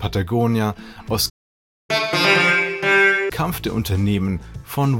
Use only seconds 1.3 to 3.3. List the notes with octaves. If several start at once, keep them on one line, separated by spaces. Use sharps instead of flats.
A3
F3
G3
F3
G3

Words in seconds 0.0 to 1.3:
Patagonia aus